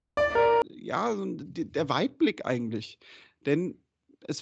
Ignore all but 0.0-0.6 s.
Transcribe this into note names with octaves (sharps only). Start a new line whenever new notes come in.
D5
A#4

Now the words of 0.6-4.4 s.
ja der Weitblick eigentlich. Denn es